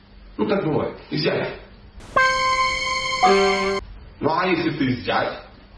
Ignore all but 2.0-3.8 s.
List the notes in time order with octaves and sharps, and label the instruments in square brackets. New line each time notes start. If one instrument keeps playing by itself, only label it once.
[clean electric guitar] C5 [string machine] C6 C#7
[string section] G3 [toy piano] F#5 D6 D#6